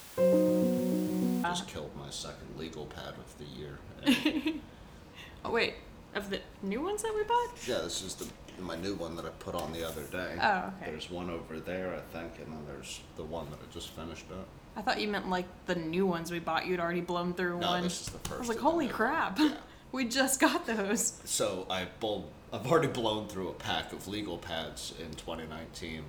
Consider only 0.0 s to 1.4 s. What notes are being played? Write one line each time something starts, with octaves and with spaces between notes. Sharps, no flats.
F#3 C5
D#4
F#3
B3
F#3
D#4
F#3
B3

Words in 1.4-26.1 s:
I just killed my second legal pad of the year. Oh wait, of the new ones that we bought? yeah, this is the my new one that I put on the other day. Oh, okay. There's one over there, I think, and then there's the one that I just finished up. I thought you meant like the new ones we bought. You'd already blown through No, one. this is the first. I was like, of the holy new- crap! Yeah. we just got those. So I blow, I've already blown through a pack of legal pads in 2019.